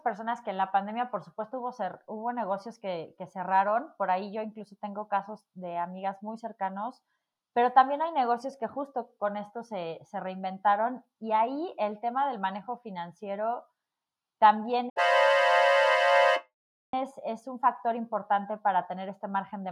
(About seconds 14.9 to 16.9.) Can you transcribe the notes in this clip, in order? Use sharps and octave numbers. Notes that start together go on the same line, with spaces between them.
C5 C#5 D#5 F5 A5 B5